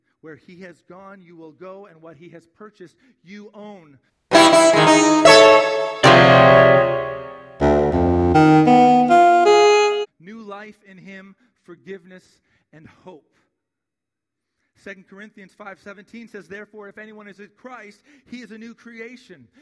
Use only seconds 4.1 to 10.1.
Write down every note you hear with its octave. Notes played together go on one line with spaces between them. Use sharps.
B2 G3 E4
E4
D#3 G#3
D#4
A4 C#5 E5
C3 E3 F3 G4 G#4 C#5 D5 E5
D2
F2
D#3
B3
F4
G#4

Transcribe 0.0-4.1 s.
Where he has gone, you will go, and what he has purchased, you own.